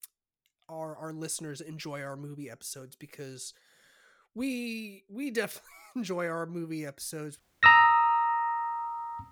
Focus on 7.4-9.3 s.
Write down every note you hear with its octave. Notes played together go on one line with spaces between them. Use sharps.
A#5 D#6 E6 A#6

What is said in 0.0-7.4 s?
our our listeners enjoy our movie episodes because we we definitely enjoy our movie episodes.